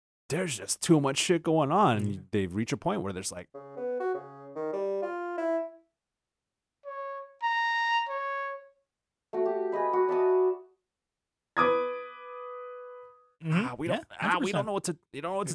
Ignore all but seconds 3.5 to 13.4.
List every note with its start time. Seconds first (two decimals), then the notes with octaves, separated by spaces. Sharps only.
3.54 C#3
3.77 B3
4.00 F#4
4.14 C#3
4.55 D#3
4.73 G3
5.03 F4
5.38 E4
6.85 C#5
7.43 A#5
8.09 C#5
9.33 A3 F#4
9.45 G4
9.72 G#4 B4 D#5 B5
9.93 F#4
10.09 D5 E5 A5 D#6
11.57 B4 D6 D#6 G#6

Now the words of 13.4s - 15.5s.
Mhm. ah, we don't, Yeah, ah, we don't know what to, you don't know what to